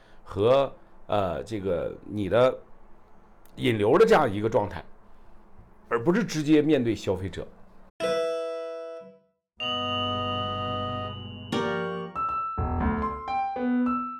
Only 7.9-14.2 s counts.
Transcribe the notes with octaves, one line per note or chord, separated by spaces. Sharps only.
E4 B4
G1 B2 G#3 B3 D#5 F7 F#7
F3 A#3 G4 A#4 D5 C#6
E6
E6
E1
D2
C6
G5
B3
E6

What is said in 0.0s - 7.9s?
和呃这个你的引流的这样一个状态，而不是直接面对消费者。